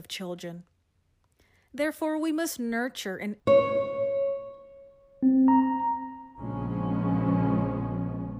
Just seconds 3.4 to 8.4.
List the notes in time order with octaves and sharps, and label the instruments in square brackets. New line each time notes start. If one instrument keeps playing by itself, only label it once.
[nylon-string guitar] C#5
[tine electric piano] C4
A#5
[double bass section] A#1 C#3 F3 G#3 B3 C#4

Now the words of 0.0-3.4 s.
of children. Therefore, we must nurture in